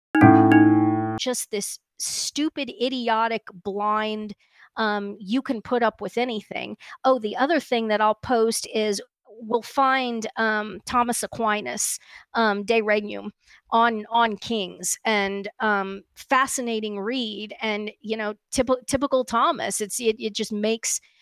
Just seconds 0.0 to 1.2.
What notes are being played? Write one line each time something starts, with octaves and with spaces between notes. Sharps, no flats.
D#4
A2 C#4
D#4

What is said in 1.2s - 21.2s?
just this stupid, idiotic, blind, um, you can put up with anything. Oh, the other thing that I'll post is we'll find um, Thomas Aquinas, um, De Regnum, on on Kings, and um, fascinating read. And you know, typical typical Thomas. It's it, it just makes